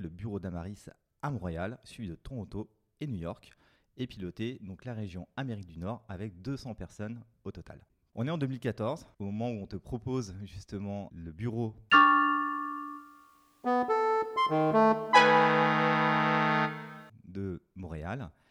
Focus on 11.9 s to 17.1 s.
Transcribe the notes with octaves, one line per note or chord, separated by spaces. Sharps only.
D4 C#6 D6 F6 A6 F7
B3
A4
C6
D#3
A3
D#3 A3 B4 G#5 B5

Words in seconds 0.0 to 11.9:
le bureau d'Amaris à Montréal, suivi de Toronto et New York et piloter donc la région Amérique du Nord avec 200 personnes au total. On est en 2014, au moment où on te propose justement le bureau